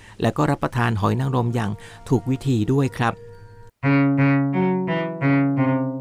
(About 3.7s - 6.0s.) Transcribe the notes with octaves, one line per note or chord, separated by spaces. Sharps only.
C#3
C#3
F#3
E3
C#3
C3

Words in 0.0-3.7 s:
และก็รับประทานหอยนางรมอย่างถูกวิธีด้วยครับ